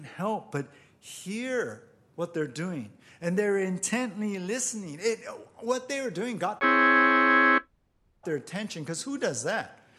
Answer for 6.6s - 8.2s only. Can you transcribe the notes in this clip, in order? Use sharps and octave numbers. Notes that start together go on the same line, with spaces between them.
C4 E4 G#4 C#5